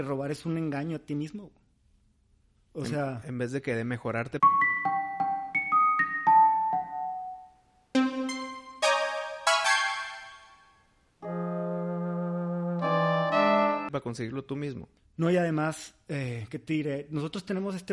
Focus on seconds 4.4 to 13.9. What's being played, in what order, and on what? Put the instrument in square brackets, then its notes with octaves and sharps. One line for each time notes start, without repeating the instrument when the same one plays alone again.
[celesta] C#6
B6
G5
G5
C#7
D#6
A#6
A5
F#5
[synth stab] C4
C6
C#5 D#5 G#5 A#5 D6 G6
E5 G#5 B5 C#6 E6 F6
G5 A5 C#6 G6 G#6 C7
[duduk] F3 [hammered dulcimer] G#4 D#5
[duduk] E3 [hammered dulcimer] C4 D#4 G#5 [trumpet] D5
[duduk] G#3 [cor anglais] D4 [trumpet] E5